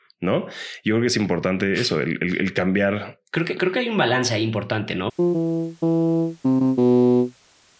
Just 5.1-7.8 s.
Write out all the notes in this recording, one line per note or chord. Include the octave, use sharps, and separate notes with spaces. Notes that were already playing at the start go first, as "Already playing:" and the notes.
F3
E3
E3
C3
C3
B2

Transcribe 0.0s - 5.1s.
¿no? Yo creo que es importante eso, el, cambiar. Creo que, creo que hay un balance ahí importante, ¿no?